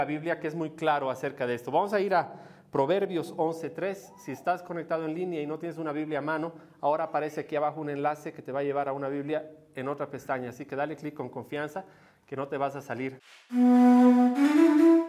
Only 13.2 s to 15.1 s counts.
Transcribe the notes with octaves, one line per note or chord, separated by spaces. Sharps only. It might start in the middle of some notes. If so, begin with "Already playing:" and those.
B3
C#4
D4
E4
D4
E4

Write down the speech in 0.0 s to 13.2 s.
Biblia que es muy claro acerca de esto. Vamos a ir a Proverbios 11.3. Si estás conectado en línea y no tienes una Biblia a mano, ahora aparece aquí abajo un enlace que te va a llevar a una Biblia en otra pestaña. Así que dale clic con confianza que no te vas a salir